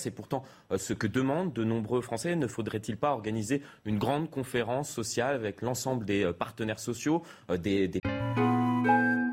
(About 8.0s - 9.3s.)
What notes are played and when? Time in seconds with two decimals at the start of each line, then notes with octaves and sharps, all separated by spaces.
8.05 G#2 G#3 C#4 C5 D5
8.20 A#2 B5
8.37 B3 E4 F4 G#4 F#5
8.84 A4 C5 G#5 G6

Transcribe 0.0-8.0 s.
C'est pourtant ce que demandent de nombreux Français. Ne faudrait-il pas organiser une grande conférence sociale avec l'ensemble des partenaires sociaux, des, des,